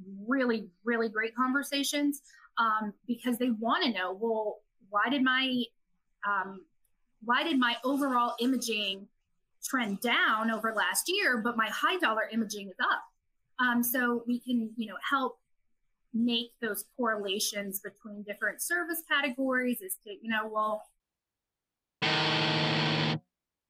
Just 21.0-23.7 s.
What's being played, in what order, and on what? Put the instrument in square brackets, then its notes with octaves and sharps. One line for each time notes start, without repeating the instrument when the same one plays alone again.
[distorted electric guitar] D#2 A2